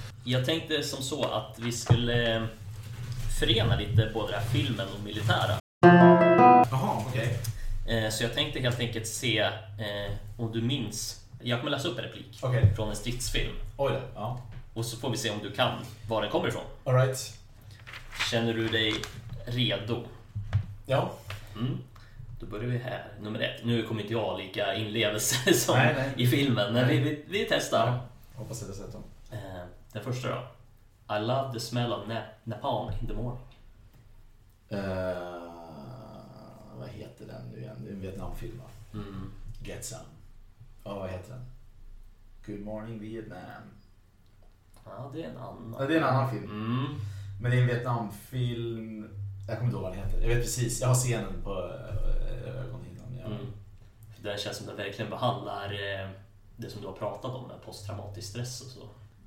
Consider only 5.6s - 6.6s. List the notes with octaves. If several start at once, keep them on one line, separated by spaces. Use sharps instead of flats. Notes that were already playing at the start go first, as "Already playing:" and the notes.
F3
E4
E5
B3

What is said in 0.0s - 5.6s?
Jag tänkte som så att vi skulle eh, förena lite både det här filmen och militära.